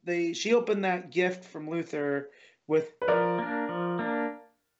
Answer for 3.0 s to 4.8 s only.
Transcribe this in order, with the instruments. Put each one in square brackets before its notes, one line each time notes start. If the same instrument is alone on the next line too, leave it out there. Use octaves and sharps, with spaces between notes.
[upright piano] B4
[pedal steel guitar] F3 [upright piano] A#4 D5
[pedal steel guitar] A#3 D4
F3
A#3 D4